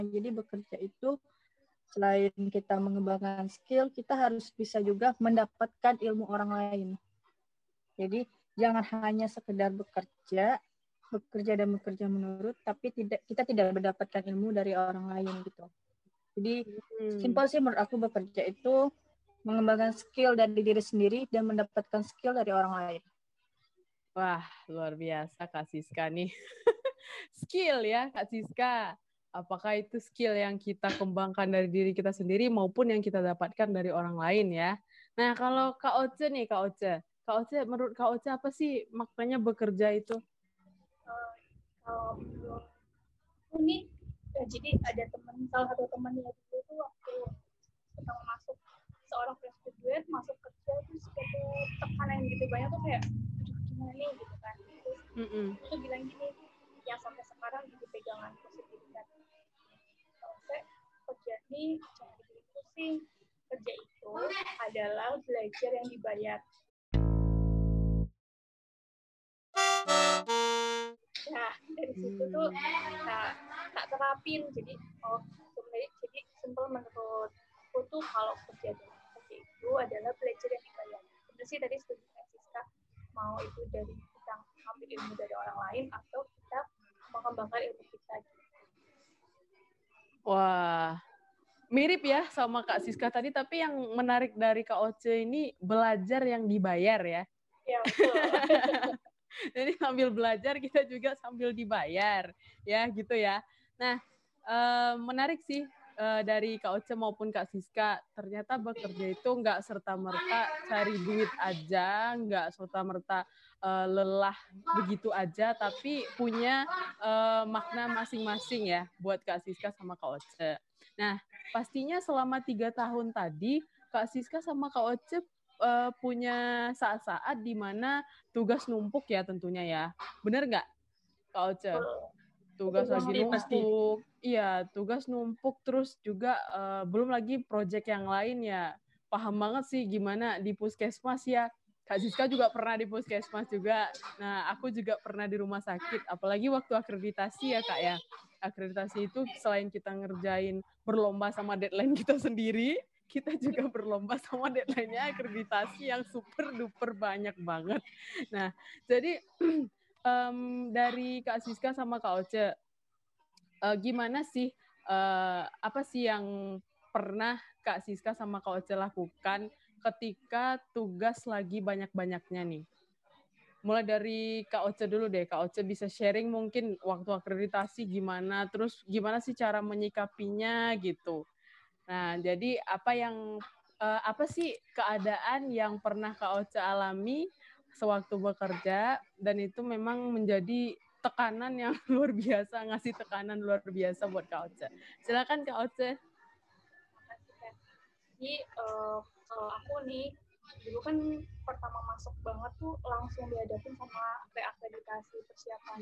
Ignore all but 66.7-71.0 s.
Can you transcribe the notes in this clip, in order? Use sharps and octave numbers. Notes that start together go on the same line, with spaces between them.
A1
G4 F5
F#3 D4 E5
A#3